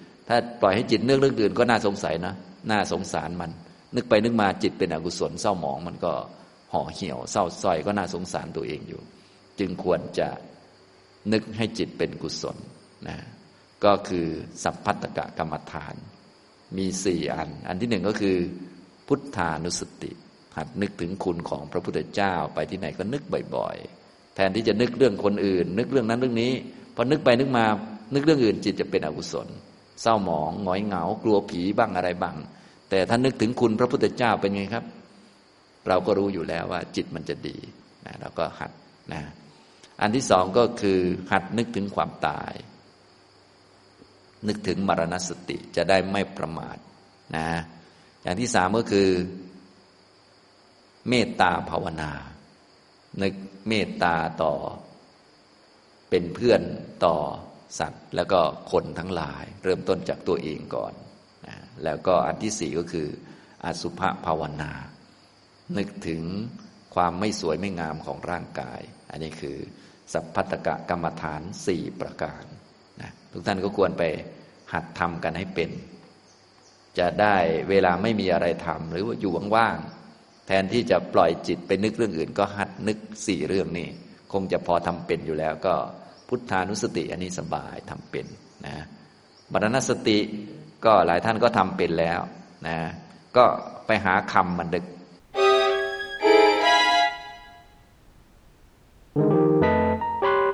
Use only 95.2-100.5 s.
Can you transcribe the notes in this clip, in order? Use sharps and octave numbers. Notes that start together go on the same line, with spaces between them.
G4 C#5 E5 D#6
G#6
D#4 E4 G#4 A4 C5 D7
F5 G#5 B5 B6
D3 D#3 G#3
D#3 F3 G4
F2 A3 B4 D#5 A5 B6
A#5
G4 C#5 B5 C6 F#6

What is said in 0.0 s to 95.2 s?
ถ้าปล่อยให้จิตนึกเรื่องอื่นก็น่าสงสัยนะน่าสงสารมันนึกไปนึกมาจิตเป็นอกุศลเศร้าหมองมันก็ห่อเหี่ยวเศร้าส้อยก็น่าสงสารตัวเองอยู่จึงควรจะนึกให้จิตเป็นกุศลนะก็คือสัพพัตกะกรรมฐานมีสี่อัน อันที่หนึ่งก็คือพุทธานุสติหัดนึกถึงคุณของพระพุทธเจ้าไปที่ไหนก็นึกบ่อยๆ แทนที่จะนึกเรื่องคนอื่น นึกเรื่องนั้นเรื่องนี้พอนึกไปนึกมานึกเรื่องอื่นจิตจะเป็นอกุศลเศร้าหมองหงอยเหงา กลัวผีบ้างอะไรบ้างแต่ถ้านึกถึงคุณพระพุทธเจ้าเป็นไงครับเราก็รู้อยู่แล้วว่าจิตมันจะดีนะเราก็หัดนะอันที่สองก็คือหัดนึกถึงความตายนึกถึงมรณสติจะได้ไม่ประมาทนะอย่างที่สามก็คือเมตตาภาวนานึกเมตตาต่อเป็นเพื่อนต่อสัตว์ แล้วก็คนทั้งหลาย เริ่มต้นจากตัวเองก่อนนะแล้วก็อันที่สี่ก็คืออสุภภาวนานึกถึงความไม่สวยไม่งามของร่างกายอันนี้คือสัพพัตกะกรรมฐานสี่ประการนะทุกท่านก็ควรไปหัดทำกันให้เป็นจะได้เวลาไม่มีอะไรทำหรือว่าอยู่ว่างๆแทนที่จะปล่อยจิตไปนึกเรื่องอื่น ก็หัดนึกสี่เรื่องนี้คงจะพอทำเป็นอยู่แล้วก็พุทธานุสติอันนี้สบายทำเป็นนะมรณสติก็หลายท่านก็ทำเป็นแล้วนะก็ไปหาคำมันดึก